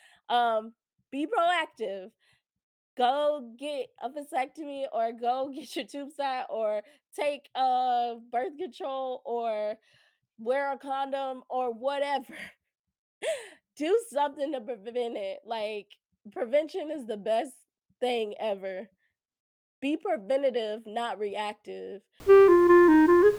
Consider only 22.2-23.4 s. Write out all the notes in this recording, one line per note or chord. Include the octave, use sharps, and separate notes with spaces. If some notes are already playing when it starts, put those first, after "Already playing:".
G4
F4
F4
D#4
F4
G#4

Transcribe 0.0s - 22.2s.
Um, be proactive. Go get a vasectomy or go get your tubes out or take uh birth control or wear a condom or whatever. do something to prevent it. Like prevention is the best thing ever. Be preventative, not reactive,